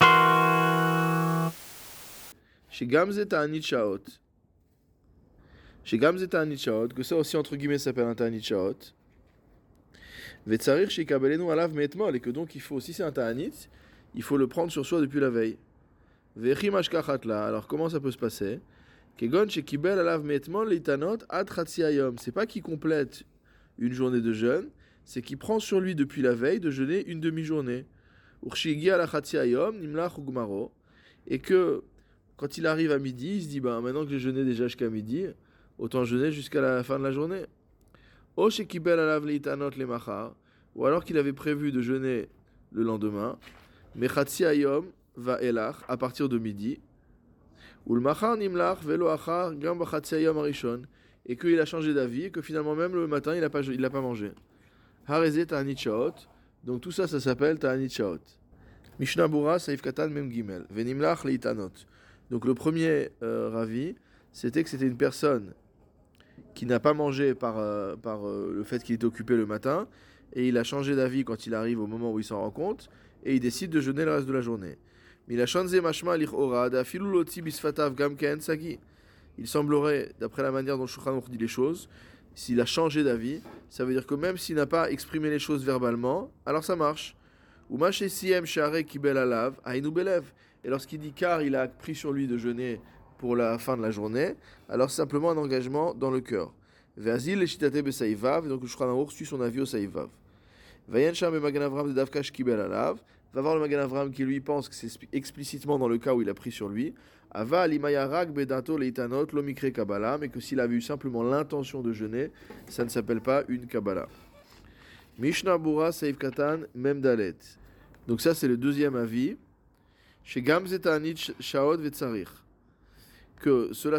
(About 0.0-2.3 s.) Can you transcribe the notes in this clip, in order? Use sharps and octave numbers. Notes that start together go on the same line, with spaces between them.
E3 F#4 A#4 C6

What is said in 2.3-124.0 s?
chez Gamze Shaot. Chez Gamze Shaot, que ça aussi entre guillemets s'appelle un Shaot. Vetsarir chez Alav et que donc il faut, si c'est un Ta'anit, il faut le prendre sur soi depuis la veille. Alors comment ça peut se passer? C'est pas qu'il complète une journée de jeûne, c'est qu'il prend sur lui depuis la veille de jeûner une demi-journée. Et que quand il arrive à midi, il se dit bah, maintenant que j'ai jeûné déjà jusqu'à midi, autant jeûner jusqu'à la fin de la journée. Ou alors qu'il avait prévu de jeûner le lendemain, mais va à partir de midi. Et qu'il a changé d'avis et que finalement même le matin il n'a pas, pas mangé. Donc tout ça, ça s'appelle Ta'anit Shaot. Mishnah Bura, Saif Katan, Mem Gimel. Donc le premier euh, ravi, c'était que c'était une personne qui n'a pas mangé par, euh, par euh, le fait qu'il était occupé le matin, et il a changé d'avis quand il arrive au moment où il s'en rend compte, et il décide de jeûner le reste de la journée. Il semblerait, d'après la manière dont Shulchan dit les choses, s'il a changé d'avis, ça veut dire que même s'il n'a pas exprimé les choses verbalement, alors ça marche. Ou. Et lorsqu'il dit car il a pris sur lui de jeûner pour la fin de la journée, alors c'est simplement un engagement dans le cœur. Veazil le shitate donc le suit son avis au saïvav. Vayen sham de davkash kibel alav, va voir le Magan Avram qui lui pense que c'est explicitement dans le cas où il a pris sur lui. Ava limayarak bedato leitanot lomikre kabbalah, mais que s'il avait eu simplement l'intention de jeûner, ça ne s'appelle pas une kabbalah. Mishnah Bura Seif Katan Mem Dalet. Donc ça c'est le deuxième avis. Chez Gamze Ta'anit Shaot Vetzarich. Que cela